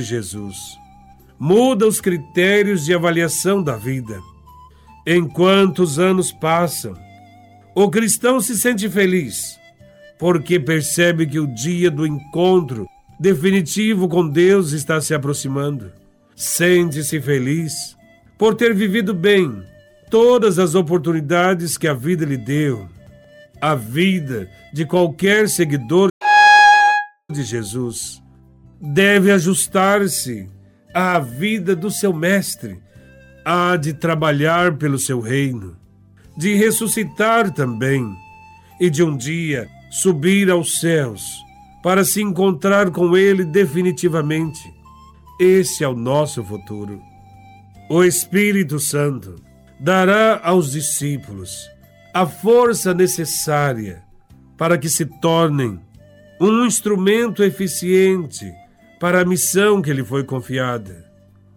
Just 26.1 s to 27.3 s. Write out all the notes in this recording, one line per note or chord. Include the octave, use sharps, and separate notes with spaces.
G#5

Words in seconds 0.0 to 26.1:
Jesus muda os critérios de avaliação da vida. Enquanto os anos passam, o cristão se sente feliz, porque percebe que o dia do encontro definitivo com Deus está se aproximando. Sente-se feliz por ter vivido bem todas as oportunidades que a vida lhe deu. A vida de qualquer seguidor